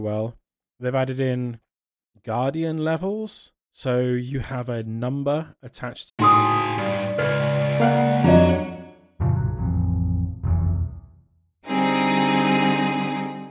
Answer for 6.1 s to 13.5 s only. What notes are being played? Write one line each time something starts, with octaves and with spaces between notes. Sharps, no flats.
A2 D#4 F#4 G#4 C6 D#6
G2 D5
C#2 B4
A#3 F5 F#5
F2 F#3 D4 F4 C#5 D#5 F#5 A#5
F#2 A#2 C#3 F3
B1 F#3
A1 F2
F1 B1 E2
D3 G3 C4 D#4 G#4